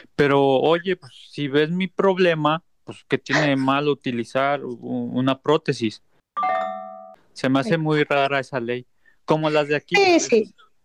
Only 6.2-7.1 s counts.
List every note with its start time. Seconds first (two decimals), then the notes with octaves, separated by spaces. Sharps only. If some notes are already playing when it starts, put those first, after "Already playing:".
6.37 D6
6.43 F#5
6.49 E5
6.55 D#6
6.61 E6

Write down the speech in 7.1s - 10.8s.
Se me hace muy rara esa ley. Como las de aquí. Sí, sí.